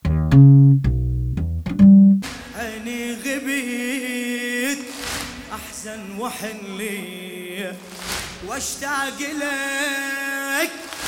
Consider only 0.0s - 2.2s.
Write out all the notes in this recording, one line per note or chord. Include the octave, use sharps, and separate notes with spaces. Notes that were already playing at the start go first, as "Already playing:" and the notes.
D#2
C#3
B1
E2
F3 D4
F3 G3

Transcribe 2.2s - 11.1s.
عيني غبيت أحزن وحن لي. واشتاق لك